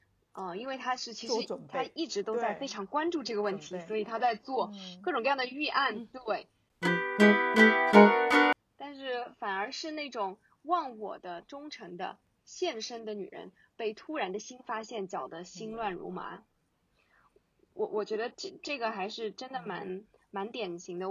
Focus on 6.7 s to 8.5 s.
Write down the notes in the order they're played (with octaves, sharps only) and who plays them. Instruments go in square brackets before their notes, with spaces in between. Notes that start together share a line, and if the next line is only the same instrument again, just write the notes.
[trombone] F3 [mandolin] B3 E4 G4
[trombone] G#3 [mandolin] B3 E4 G4
[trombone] A3 [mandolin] B3 E4 G4
[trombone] G#3 [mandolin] B3 D4 F#4 A#4
[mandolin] B3 D4 F#4 A#4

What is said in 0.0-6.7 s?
呃，因为他是其实他一直都在非常关注这个问题所以他在做嗯各种各样的预案，对。